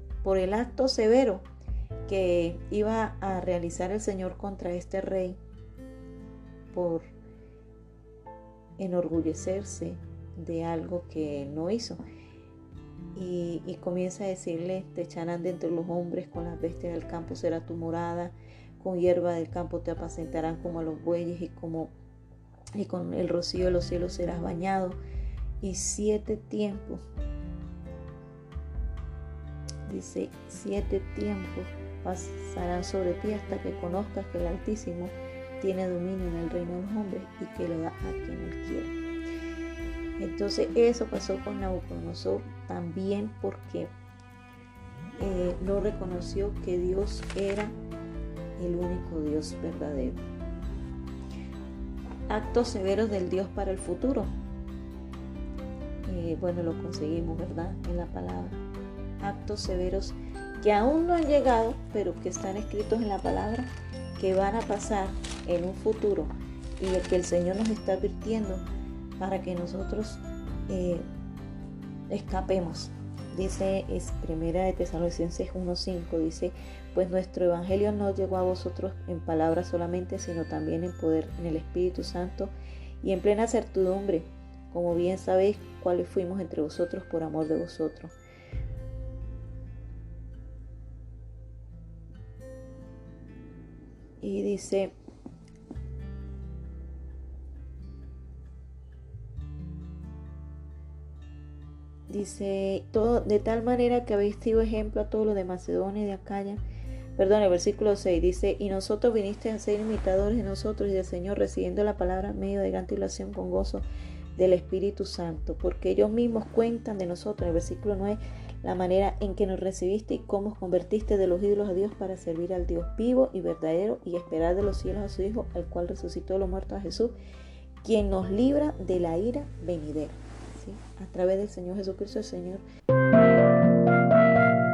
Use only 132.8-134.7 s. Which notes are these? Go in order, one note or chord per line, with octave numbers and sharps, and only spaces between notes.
C3 C5
F3 A#3 E5
C3 D5
F3 A#3
C3 F5
F3 A#3 E5
A#2 F5